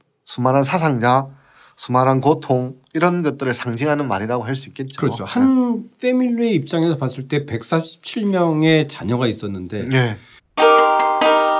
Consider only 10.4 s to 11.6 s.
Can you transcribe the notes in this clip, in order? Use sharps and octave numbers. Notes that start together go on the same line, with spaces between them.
D#4 G4 A#4 D6
C6
C6
D#4 G4 A#4 B5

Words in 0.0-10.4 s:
수많은 사상자, 수많은 고통 이런 것들을 상징하는 말이라고 할 수 있겠죠. 그렇죠. 한 네. 패밀리의 입장에서 봤을 때 147명의 자녀가 있었는데 네.